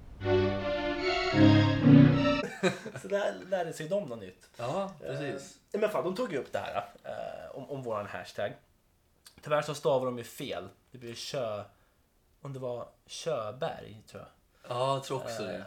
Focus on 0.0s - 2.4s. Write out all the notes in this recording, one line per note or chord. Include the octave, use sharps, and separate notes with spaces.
G2 D4 F#4
D4 F4
F#4 E5 F5 F6 C#7
G#2 C#3 D#4 C5 A#5 G#6
F2 A#2 D3 B3 C#4
D5 A#5 E6